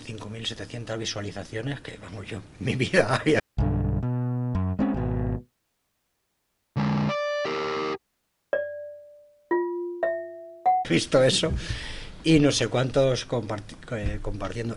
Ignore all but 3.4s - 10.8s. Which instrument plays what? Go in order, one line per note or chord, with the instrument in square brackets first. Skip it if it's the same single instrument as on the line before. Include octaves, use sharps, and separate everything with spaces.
[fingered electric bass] B1 G2 D3
B2
F#2
G#3 C4 C#4
G#1 B2
[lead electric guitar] D3 G#3
D5
G4 A#4
[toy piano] D5
F4
E5
F#5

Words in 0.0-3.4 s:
5.700 visualizaciones, que vamos, yo mi vida había